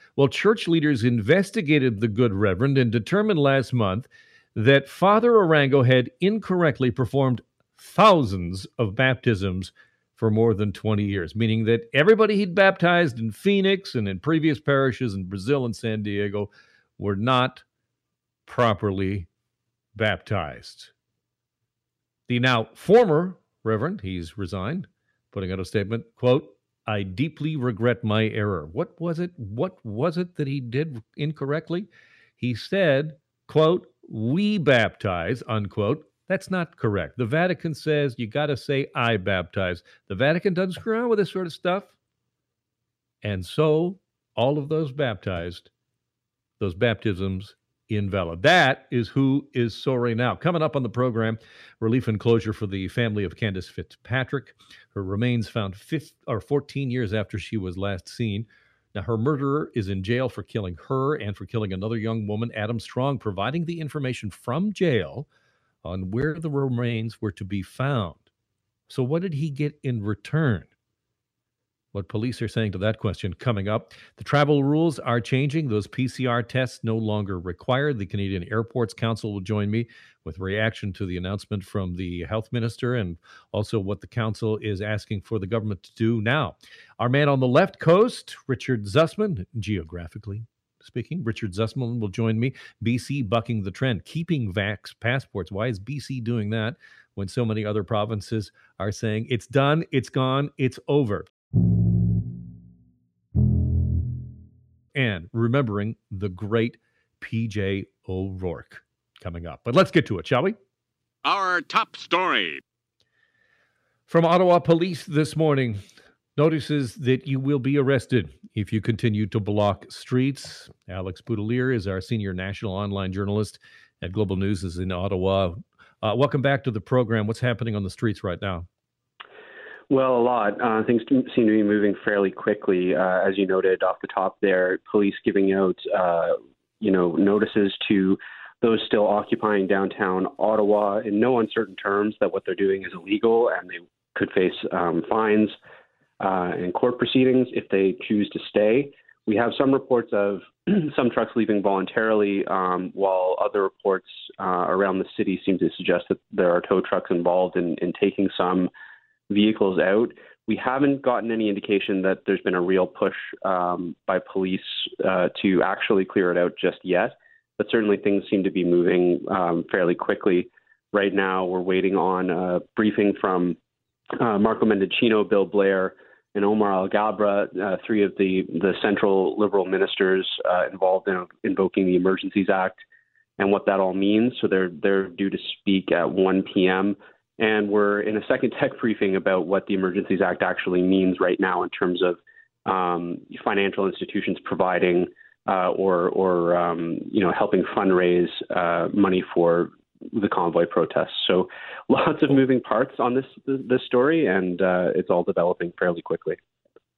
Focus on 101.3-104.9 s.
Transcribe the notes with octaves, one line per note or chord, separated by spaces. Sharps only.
B1 A2 F3 B3
F1 E2 B2 G#3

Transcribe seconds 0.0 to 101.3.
Well, church leaders investigated the good reverend and determined last month that Father Arango had incorrectly performed thousands of baptisms for more than 20 years, meaning that everybody he'd baptized in Phoenix and in previous parishes in Brazil and San Diego were not properly baptized. The now former Reverend, he's resigned, putting out a statement, quote, I deeply regret my error. What was it? What was it that he did incorrectly? He said, quote, we baptize, unquote, that's not correct. The Vatican says you got to say, I baptize. The Vatican doesn't screw around with this sort of stuff. And so all of those baptized, those baptisms invalid. That is who is sorry now. Coming up on the program, relief and closure for the family of Candace Fitzpatrick. Her remains found 15, or 14 years after she was last seen. Now, her murderer is in jail for killing her and for killing another young woman, Adam Strong, providing the information from jail on where the remains were to be found. So, what did he get in return? What police are saying to that question coming up. The travel rules are changing. Those PCR tests no longer required. The Canadian Airports Council will join me with reaction to the announcement from the health minister and also what the council is asking for the government to do now. Our man on the left coast, Richard Zussman, geographically speaking. Richard Zussman will join me. BC bucking the trend, keeping vax passports. Why is BC doing that when so many other provinces are saying it's done, it's gone, it's over?